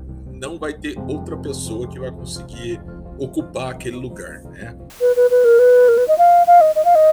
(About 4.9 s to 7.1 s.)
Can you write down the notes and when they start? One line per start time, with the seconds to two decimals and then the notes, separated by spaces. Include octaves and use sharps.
5.01 B4
5.16 B4
5.31 B4
5.45 A#4
5.59 B4
5.88 A#4
5.98 B4
6.08 D#5
6.18 F5
6.47 F5
6.61 D#5
6.75 D#5
6.85 F5
6.95 D#5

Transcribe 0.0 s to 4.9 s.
não vai ter outra pessoa que vai conseguir ocupar aquele lugar, né?